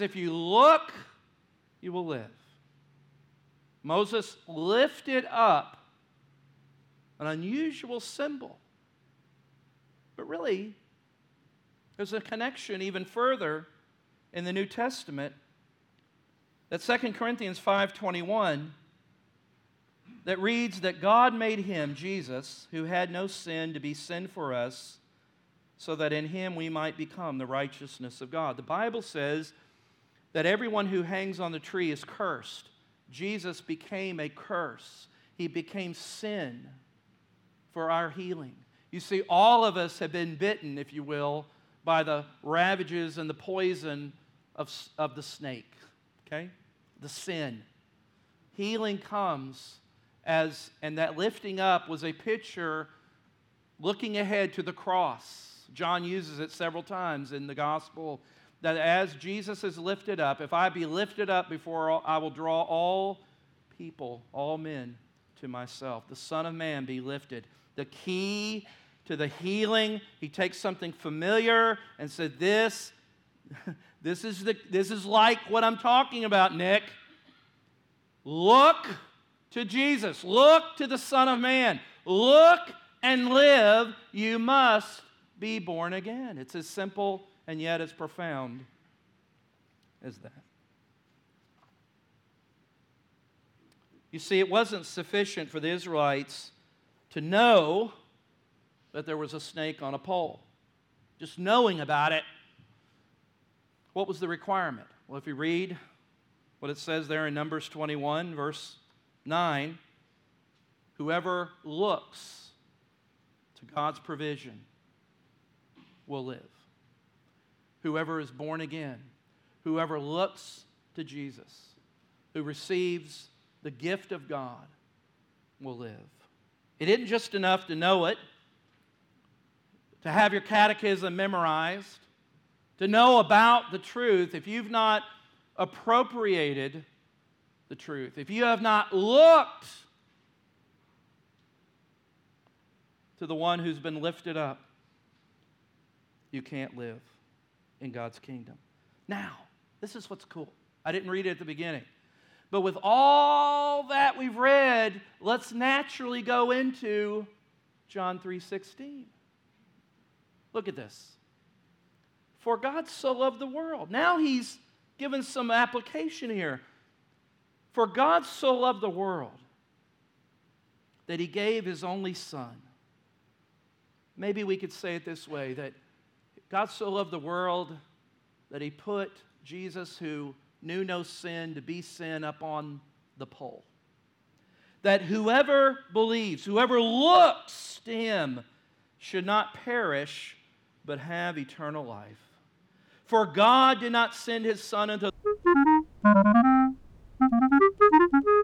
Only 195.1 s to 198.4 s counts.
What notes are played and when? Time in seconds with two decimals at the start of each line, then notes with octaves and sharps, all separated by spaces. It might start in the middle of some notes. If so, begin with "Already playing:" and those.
195.25 G#4
195.46 F4
195.55 C#4
195.65 D#4
196.05 G#3
196.14 G3
196.24 G#3
196.34 A#3
196.43 C4
197.21 C4
197.32 A#3
197.41 C4
197.51 C#4
197.60 G4
197.81 G#4
197.92 D#4
197.99 F4
198.13 C#4
198.26 G#4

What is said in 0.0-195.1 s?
If you look, you will live. Moses lifted up an unusual symbol but really, there's a connection even further in the New Testament that 2 Corinthians 5:21 that reads that God made him Jesus who had no sin to be sin for us so that in him we might become the righteousness of God. The Bible says that everyone who hangs on the tree is cursed. Jesus became a curse. He became sin for our healing. You see, all of us have been bitten, if you will, by the ravages and the poison of, of the snake, okay? The sin. Healing comes as, and that lifting up was a picture looking ahead to the cross. John uses it several times in the gospel that as Jesus is lifted up, if I be lifted up before all, I will draw all people, all men to myself. The Son of Man be lifted. The key to the healing. He takes something familiar and said, This, this is, the, this is like what I'm talking about, Nick. Look to Jesus. Look to the Son of Man. Look and live. You must be born again. It's as simple and yet as profound as that. You see, it wasn't sufficient for the Israelites to know that there was a snake on a pole. Just knowing about it, what was the requirement? Well, if you read what it says there in Numbers 21, verse 9, whoever looks to God's provision will live. Whoever is born again, whoever looks to Jesus, who receives the gift of God, will live. It isn't just enough to know it to have your catechism memorized, to know about the truth, if you've not appropriated the truth, if you have not looked to the one who's been lifted up, you can't live in God's kingdom. Now, this is what's cool. I didn't read it at the beginning. But with all that we've read, let's naturally go into John 3:16. Look at this. For God so loved the world. Now he's given some application here. For God so loved the world that he gave his only son. Maybe we could say it this way that God so loved the world that he put Jesus, who knew no sin, to be sin up on the pole. That whoever believes, whoever looks to him, should not perish, but have eternal life. For God did not send his Son into